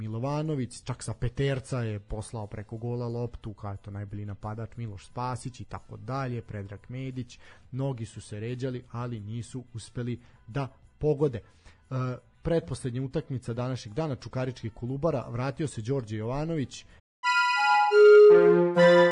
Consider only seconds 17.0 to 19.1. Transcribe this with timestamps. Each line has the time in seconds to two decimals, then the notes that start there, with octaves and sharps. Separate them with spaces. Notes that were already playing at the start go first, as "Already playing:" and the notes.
17.23 B5 F6 D#7
17.57 G#5
17.91 G#4 F6
18.30 F3
18.76 F3 C5 B5 A6